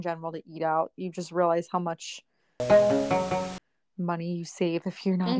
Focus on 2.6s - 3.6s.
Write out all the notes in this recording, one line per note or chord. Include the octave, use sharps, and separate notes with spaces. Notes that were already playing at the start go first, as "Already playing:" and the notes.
Already playing: B2
G#3
C#3
F#3
F#3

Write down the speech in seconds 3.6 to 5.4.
money you save if you're not Mhm.